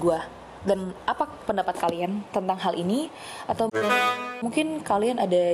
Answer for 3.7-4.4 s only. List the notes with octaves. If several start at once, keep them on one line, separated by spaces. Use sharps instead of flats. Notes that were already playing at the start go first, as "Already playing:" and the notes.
A2
G#3
B3